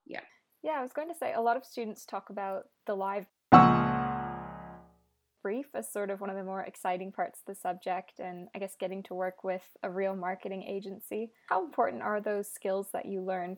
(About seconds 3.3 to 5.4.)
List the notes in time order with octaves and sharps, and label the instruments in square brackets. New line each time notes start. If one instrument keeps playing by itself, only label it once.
[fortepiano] C#2 A#2 F3 F#5 C#6 E6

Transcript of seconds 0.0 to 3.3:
Yeah. Yeah, I was going to say a lot of students talk about the live